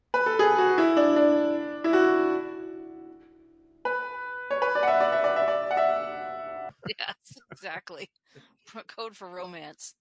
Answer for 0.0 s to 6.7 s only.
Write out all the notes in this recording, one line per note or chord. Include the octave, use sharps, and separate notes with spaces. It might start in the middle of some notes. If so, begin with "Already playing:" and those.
B4
A4
G#4
F#4
E4
D4
D4
E4
F#4
B4
C#5
B4
D5
F#5
E5
D5
E5
D5
E5
D5
F#5
E5